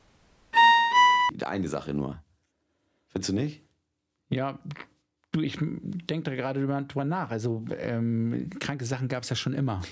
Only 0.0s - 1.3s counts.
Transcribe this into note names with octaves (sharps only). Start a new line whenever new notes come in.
A#5
B5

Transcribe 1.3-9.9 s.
eine Sache nur. Findest du nicht? Ja, du, ich denke da gerade drüber, nach. Also ähm, kranke Sachen gab es ja schon immer.